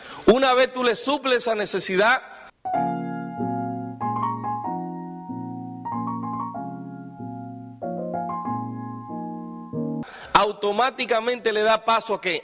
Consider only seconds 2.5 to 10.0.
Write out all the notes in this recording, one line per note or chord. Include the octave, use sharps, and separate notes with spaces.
F#5
C#3 F3 A#3 F5 G#5
A#2 F#3 C4
A#2 G#3 C#4 G#5 C6
C6
A#5 C#6
G#5 C6
F3 C4 D#4 F#5 A#5
A#2 F3 C4 D#4
A#5
A#2 F3 A#3 C#4 G#5 C6
A#5 C#6
G#5 C6
C6
A#5 C#6
C3 F3 G#3 C#4 F5 G#5
A#2 F#3 C4
F3 A#3 D#4 C#5 F5
C5 D#5
F5 G#5
G#5 C6
A#2 G#3 C4 D#4 G#5 C6
F3 A#3 D#4
D#3 A#3 C#4